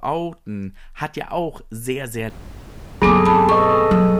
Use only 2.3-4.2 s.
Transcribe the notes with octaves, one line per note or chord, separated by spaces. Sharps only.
G2 F#3 B3 C4 G#4 A4 D6
A5 B5
B2 A4 D#5 C#6
F#3